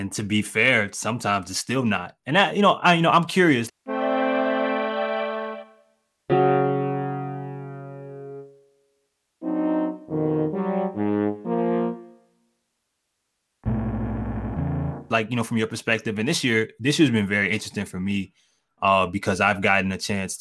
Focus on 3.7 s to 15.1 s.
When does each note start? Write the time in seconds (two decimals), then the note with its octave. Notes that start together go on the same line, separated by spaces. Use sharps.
3.88 A3 C4 D5 E5 G5
6.30 C#3 F#3
9.43 F#3 C4 D4 D#4
10.09 F2 B2 D#3
10.53 F#3 G3
10.95 G#2
11.44 F3 A#3
13.66 A#1 G#2 B2 A3
14.56 E2 C#3